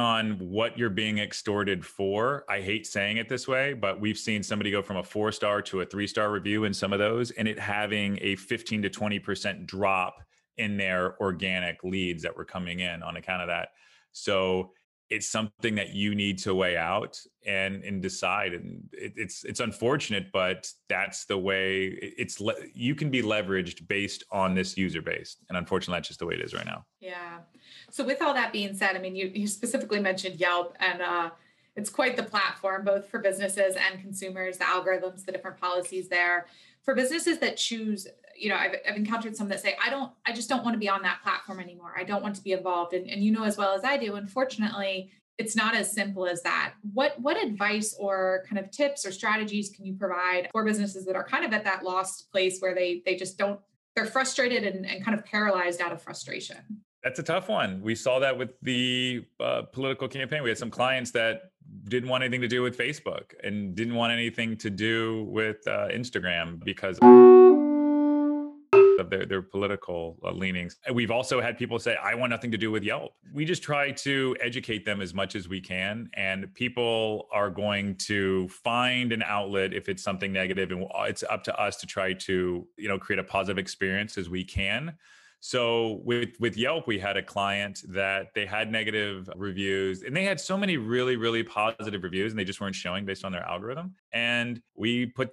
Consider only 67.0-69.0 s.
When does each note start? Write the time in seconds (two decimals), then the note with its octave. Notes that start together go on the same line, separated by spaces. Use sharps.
67.02 B3 F#4
67.50 D4
68.73 G4